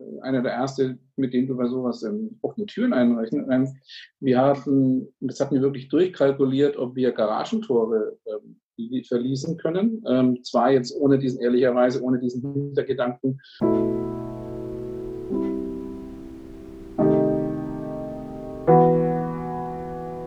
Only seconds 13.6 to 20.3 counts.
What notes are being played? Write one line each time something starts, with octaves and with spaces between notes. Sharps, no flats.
B2 A3 E4
G3 C4 E4
C3 D#3 A3 D#4 G4
E3 B3 F#4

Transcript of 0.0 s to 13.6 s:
einer der Erste, mit dem du bei sowas ähm, offene Türen einrechnen. Wir hatten, das hatten wir wirklich durchkalkuliert, ob wir Garagentore ähm, verließen können. Ähm, zwar jetzt ohne diesen, ehrlicherweise, ohne diesen Hintergedanken